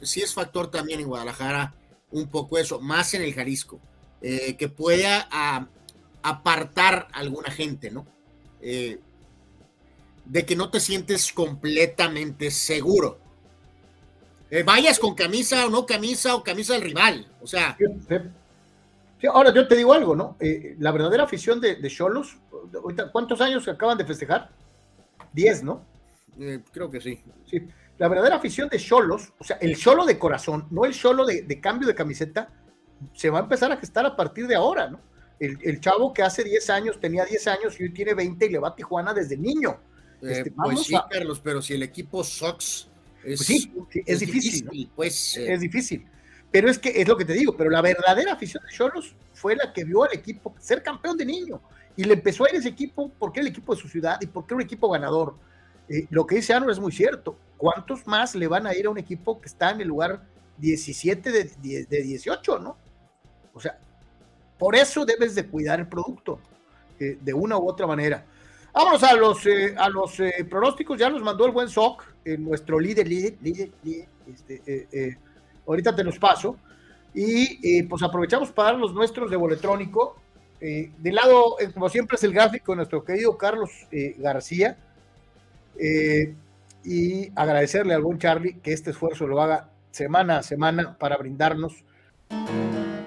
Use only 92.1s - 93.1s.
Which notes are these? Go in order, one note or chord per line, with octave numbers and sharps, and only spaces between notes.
A3 D4 D#4 G4 A4
A2 D#3 F#3 G#3 A#3 D#4
F#2 D#3 G#3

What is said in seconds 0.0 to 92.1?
Sí es factor también en Guadalajara, un poco eso, más en el Jalisco, que pueda apartar a alguna gente, ¿no? de que no te sientes completamente seguro. Eh, vayas con camisa o no camisa o camisa del rival. O sea. ahora yo te digo algo, ¿no? Eh, la verdadera afición de Cholos, ¿cuántos años acaban de festejar? Diez, ¿no? Eh, creo que sí. Sí. La verdadera afición de Cholos, o sea, el Cholo de corazón, no el Cholo de, cambio de camiseta, se va a empezar a gestar a partir de ahora, ¿no? El, chavo que hace 10 años tenía 10 años y hoy tiene 20 y le va a Tijuana desde niño. Este, pues sí, Carlos, pero si el equipo Sox pues sí, es, difícil. pues, Es difícil. Pero es que es lo que te digo, pero la verdadera afición de Cholos fue la que vio al equipo ser campeón de niño y le empezó a ir ese equipo porque el equipo de su ciudad y porque era un equipo ganador. Eh, lo que dice Ano es muy cierto. ¿Cuántos más le van a ir a un equipo que está en el lugar 17 de, de 18, no? O sea, por eso debes de cuidar el producto eh, de una u otra manera. Vámonos a los, eh, a los eh, pronósticos, ya los mandó el buen Soc, eh, nuestro líder, líder, líder, este, ahorita te los paso. Y pues aprovechamos para dar los nuestros de boletrónico. de lado, como siempre, es el gráfico de nuestro querido Carlos García. y agradecerle al buen Charlie que este esfuerzo lo haga semana a semana para brindarnos